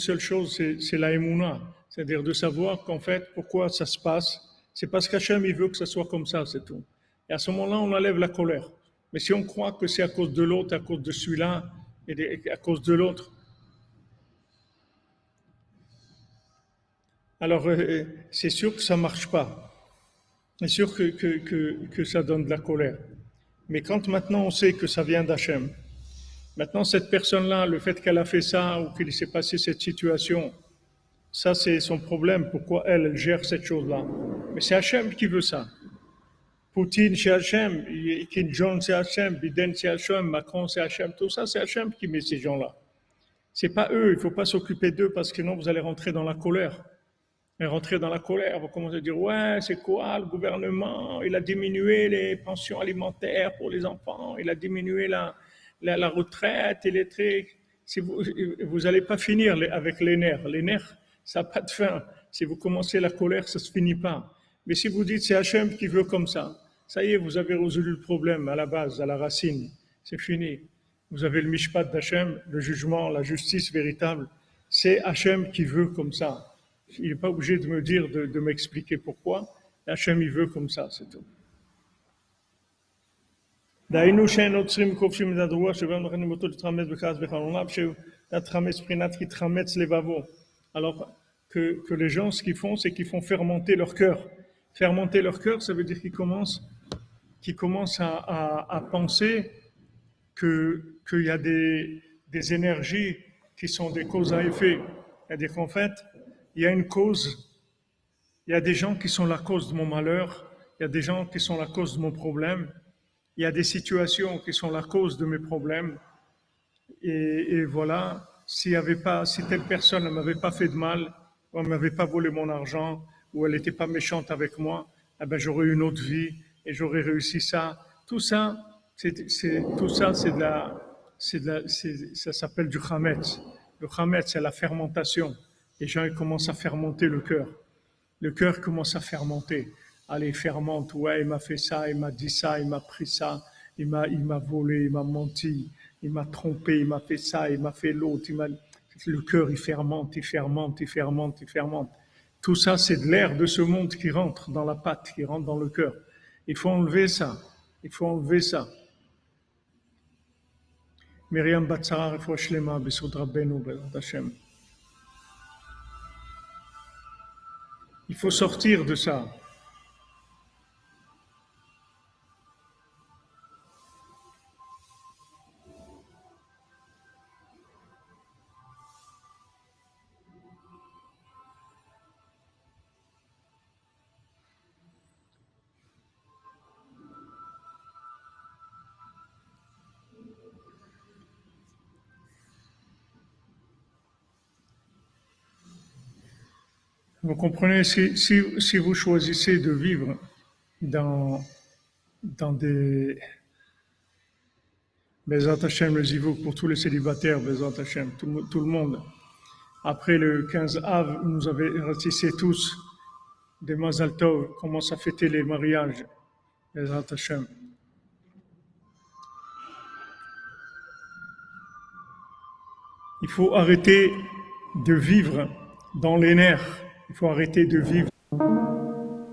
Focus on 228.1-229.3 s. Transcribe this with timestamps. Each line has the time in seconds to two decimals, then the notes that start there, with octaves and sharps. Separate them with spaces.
228.32 D3
228.40 D#4
228.48 A3
228.56 A#3